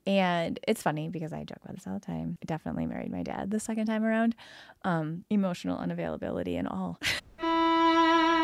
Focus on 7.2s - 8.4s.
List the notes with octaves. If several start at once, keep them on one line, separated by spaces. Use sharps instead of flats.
E4